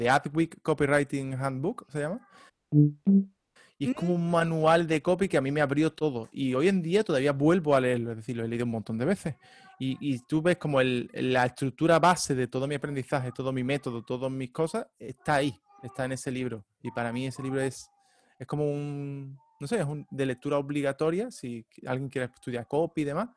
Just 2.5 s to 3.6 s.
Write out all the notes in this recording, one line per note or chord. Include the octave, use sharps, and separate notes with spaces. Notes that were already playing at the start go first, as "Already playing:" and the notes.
D3
G3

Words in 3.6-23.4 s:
Y es como un mm. manual de copy que a mí me abrió todo. Y hoy en día todavía vuelvo a leerlo, es decir, lo he leído un montón de veces. Y, y tú ves como el, la estructura base de todo mi aprendizaje, todo mi método, todas mis cosas, está ahí, está en ese libro. Y para mí ese libro es, es como un, no sé, es un, de lectura obligatoria. Si alguien quiere estudiar copy y demás,